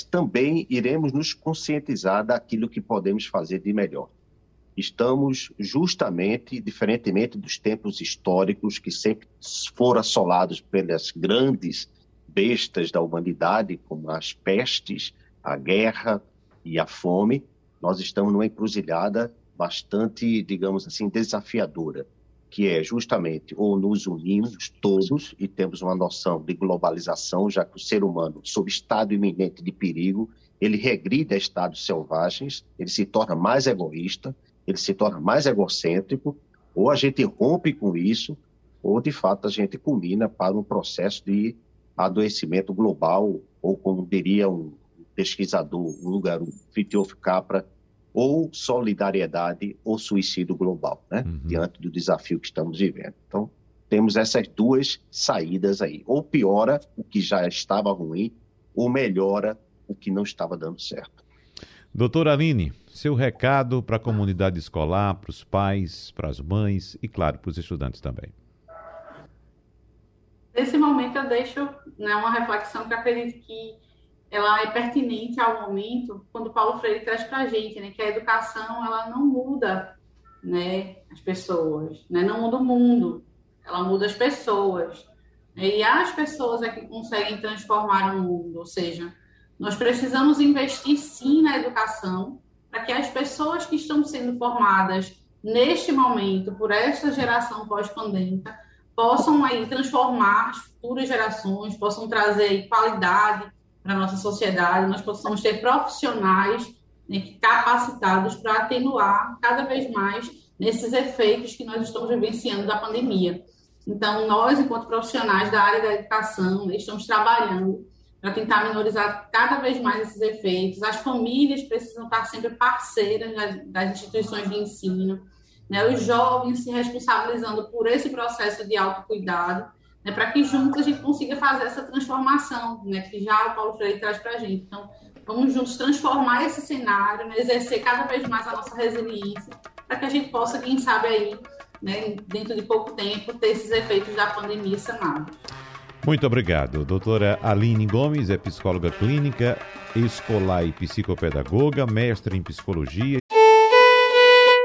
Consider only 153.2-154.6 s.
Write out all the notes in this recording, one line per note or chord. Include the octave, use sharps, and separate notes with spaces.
A4
B4
B4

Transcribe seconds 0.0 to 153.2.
também iremos nos conscientizar daquilo que podemos fazer de melhor estamos justamente, diferentemente dos tempos históricos que sempre foram assolados pelas grandes bestas da humanidade, como as pestes, a guerra e a fome, nós estamos numa encruzilhada bastante, digamos assim, desafiadora, que é justamente ou nos unimos todos e temos uma noção de globalização, já que o ser humano, sob estado iminente de perigo, ele regride a estados selvagens, ele se torna mais egoísta, ele se torna mais egocêntrico, ou a gente rompe com isso, ou de fato a gente culmina para um processo de adoecimento global, ou como diria um pesquisador húngaro, Fritjof Capra, ou solidariedade ou suicídio global, né? Uhum. Diante do desafio que estamos vivendo. Então, temos essas duas saídas aí. Ou piora o que já estava ruim, ou melhora o que não estava dando certo. Doutora Aline, seu recado para a comunidade escolar, para os pais, para as mães e, claro, para os estudantes também. Nesse momento eu deixo né, uma reflexão que acredito que ela é pertinente ao momento, quando Paulo Freire traz para a gente, né, que a educação ela não muda né, as pessoas, né, não muda o mundo, ela muda as pessoas. E as pessoas é que conseguem transformar o mundo, ou seja, nós precisamos investir sim na educação para que as pessoas que estão sendo formadas neste momento por esta geração pós-pandêmica possam aí transformar as futuras gerações, possam trazer qualidade para a nossa sociedade, nós possamos ter profissionais né, capacitados para atenuar cada vez mais nesses efeitos que nós estamos vivenciando da pandemia. Então, nós, enquanto profissionais da área da educação, estamos trabalhando para tentar minorizar cada vez mais esses efeitos. As famílias precisam estar sempre parceiras das, instituições de ensino, né? os jovens se responsabilizando por esse processo de autocuidado, né? para que juntos a gente consiga fazer essa transformação, né? que já o Paulo Freire traz para a gente. Então, vamos juntos transformar esse cenário, né? exercer cada vez mais a nossa resiliência, para que a gente possa, quem sabe aí, né? dentro de pouco tempo, ter esses efeitos da pandemia sanados. Muito obrigado. Doutora Aline Gomes é psicóloga clínica, escolar e psicopedagoga, mestre em psicologia,